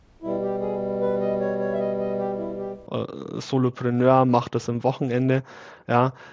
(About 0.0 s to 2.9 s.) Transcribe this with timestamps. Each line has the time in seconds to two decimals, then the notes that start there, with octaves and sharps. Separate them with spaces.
0.22 B2 G3 E4
0.42 G4
0.61 G#4
1.01 B4
1.20 D#5
1.40 C#5
1.59 C#5
1.73 E5
1.79 D#5
1.99 D#5
2.18 G4
2.38 E4
2.58 G4